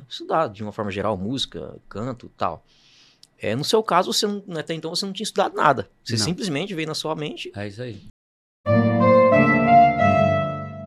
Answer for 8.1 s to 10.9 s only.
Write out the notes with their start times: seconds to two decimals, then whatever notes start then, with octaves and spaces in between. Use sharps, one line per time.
8.66 A2 F#3 A#3 D5
8.99 C5
9.32 D2 C#3 F3 A#3 D4 E5
9.66 F5
9.99 G2 D3 F3 A3 E5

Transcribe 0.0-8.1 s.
Estudar de uma forma geral, música, canto, tal. É, no seu caso, você não, até então você não tinha estudado nada. Você Não. simplesmente veio na sua mente É isso aí.